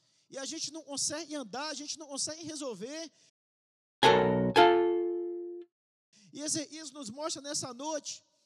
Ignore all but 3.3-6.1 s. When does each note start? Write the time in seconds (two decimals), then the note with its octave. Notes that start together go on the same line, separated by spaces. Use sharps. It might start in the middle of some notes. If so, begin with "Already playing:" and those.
4.03 B1 F#4 A4 A#4 G#5
4.56 F4 A4 G#5